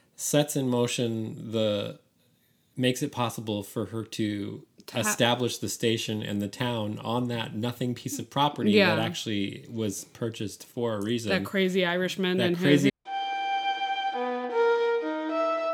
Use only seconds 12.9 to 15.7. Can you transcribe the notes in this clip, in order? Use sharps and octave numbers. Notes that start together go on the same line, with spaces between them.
G5
B3
A#4
D#4
E5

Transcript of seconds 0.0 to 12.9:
sets in motion the makes it possible for her to ha- establish the station and the town on that nothing piece of property Yeah. that actually was purchased for a reason. That crazy Irishman. That and crazy